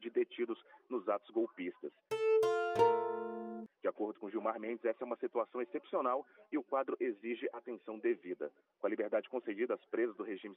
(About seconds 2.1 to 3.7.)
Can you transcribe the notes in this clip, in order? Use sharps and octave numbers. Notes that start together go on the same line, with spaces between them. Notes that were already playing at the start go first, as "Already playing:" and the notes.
A4
F4
A3 A#4